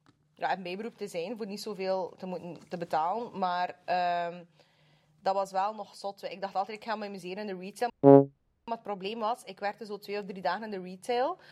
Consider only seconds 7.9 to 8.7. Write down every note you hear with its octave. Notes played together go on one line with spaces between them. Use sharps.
C#3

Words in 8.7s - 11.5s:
Maar het probleem was, ik werkte zo twee of drie dagen in de retail.